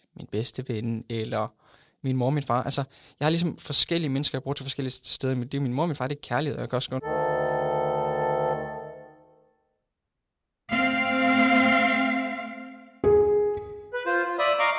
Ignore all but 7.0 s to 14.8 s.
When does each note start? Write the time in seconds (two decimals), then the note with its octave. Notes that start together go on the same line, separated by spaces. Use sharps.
7.02 D2 D#3 A4
10.69 A3 C4 F5
13.04 G#4
13.93 B4
14.06 F4 C5
14.26 F4
14.39 D5 E5 B5 D#6
14.59 D#5 F5 A#5 C#6 D6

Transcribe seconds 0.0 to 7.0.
min bedste ven, eller min mor og min far. Altså, jeg har ligesom forskellige mennesker, jeg bruger til forskellige steder. Det er min mor og min far, det er kærlighed, og jeg kan også godt